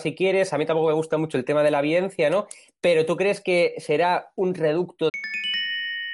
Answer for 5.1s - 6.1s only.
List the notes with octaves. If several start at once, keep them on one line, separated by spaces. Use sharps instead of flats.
C#7
A6
D#7
F#7
A#6